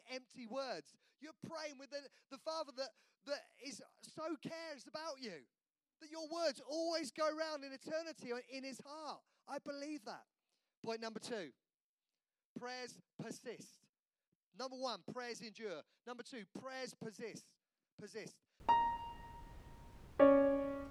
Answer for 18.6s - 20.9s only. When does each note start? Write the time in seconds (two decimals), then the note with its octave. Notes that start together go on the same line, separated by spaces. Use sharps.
18.69 A#5
20.19 C#4 C#5 D5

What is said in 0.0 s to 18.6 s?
empty words. You're praying with the, the Father that, that is so cares about you. That your words always go around in eternity in his heart. I believe that. Point number two prayers persist. Number one, prayers endure. Number two, prayers persist. Persist.